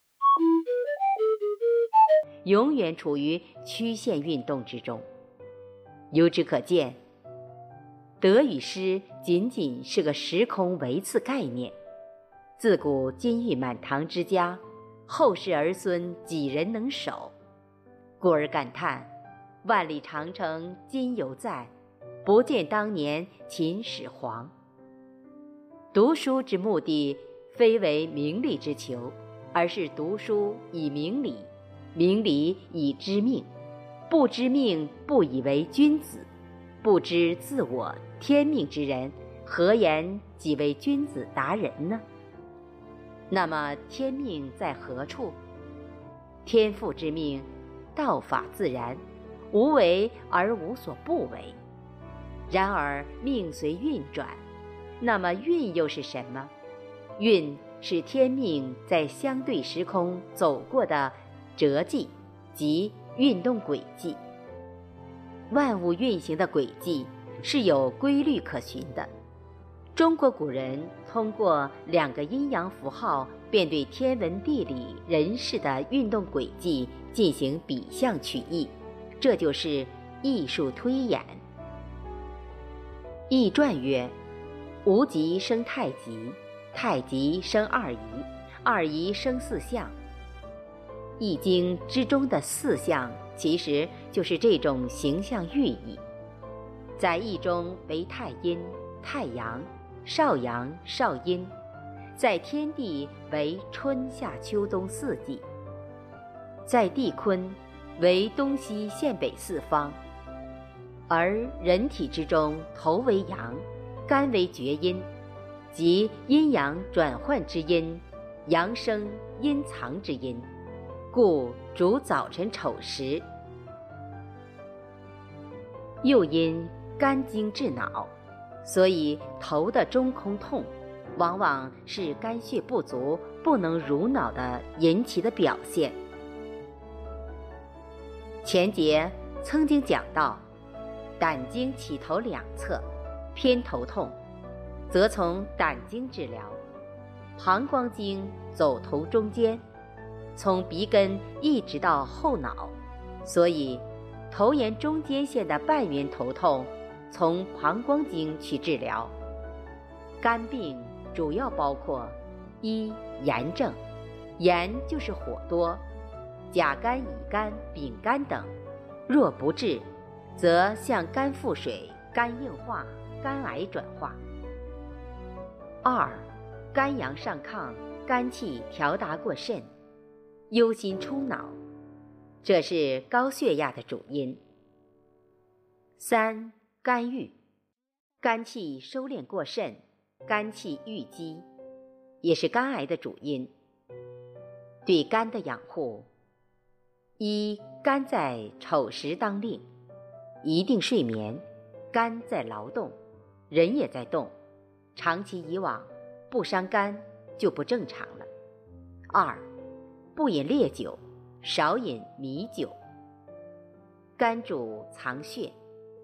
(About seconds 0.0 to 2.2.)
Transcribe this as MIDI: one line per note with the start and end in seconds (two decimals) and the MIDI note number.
0.21 0.35 85
0.38 0.56 64
0.67 0.83 71
0.86 0.97 74
0.99 1.17 79
1.18 1.34 69
1.41 1.53 68
1.60 1.84 70
1.93 2.04 81
2.08 2.17 75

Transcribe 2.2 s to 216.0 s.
永远处于曲线运动之中。由此可见，得与失仅仅是个时空维次概念。自古金玉满堂之家，后世儿孙几人能守？故而感叹：万里长城今犹在，不见当年秦始皇。读书之目的，非为名利之求，而是读书以明理，明理以知命。不知命，不以为君子；不知自我天命之人，何言几为君子达人呢？那么天命在何处？天赋之命，道法自然，无为而无所不为。然而命随运转，那么运又是什么？运是天命在相对时空走过的折迹及运动轨迹。万物运行的轨迹是有规律可循的。中国古人通过两个阴阳符号，便对天文地理人事的运动轨迹进行比象取义，这就是艺术推演。易传曰：“无极生太极，太极生二仪，二仪生四象。”易经之中的四象，其实就是这种形象寓意，在易中为太阴、太阳。少阳、少阴，在天地为春夏秋冬四季；在地坤为东西线北四方。而人体之中，头为阳，肝为厥阴，即阴阳转换之阴，阳生阴藏之阴，故主早晨丑时。又因肝经至脑。所以，头的中空痛，往往是肝血不足、不能濡脑的引起的表现。前节曾经讲到，胆经起头两侧，偏头痛，则从胆经治疗；膀胱经走头中间，从鼻根一直到后脑，所以头沿中间线的半圆头痛。从膀胱经去治疗，肝病主要包括一炎症，炎就是火多，甲肝、乙肝、丙肝等；若不治，则向肝腹水、肝硬化、肝癌转化。二肝阳上亢，肝气调达过甚，忧心出脑，这是高血压的主因。三。肝郁，肝气收敛过甚，肝气郁积，也是肝癌的主因。对肝的养护，一肝在丑时当令，一定睡眠，肝在劳动，人也在动，长期以往不伤肝就不正常了。二不饮烈酒，少饮米酒。肝主藏血。